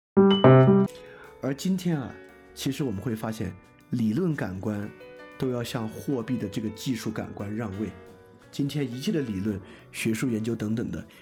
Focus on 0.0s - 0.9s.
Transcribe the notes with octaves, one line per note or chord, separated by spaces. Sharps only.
G3
F#7
C3
G3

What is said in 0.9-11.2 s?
而今天啊，其实我们会发现，理论感官都要向货币的这个技术感官让位。今天一切的理论、学术研究等等的，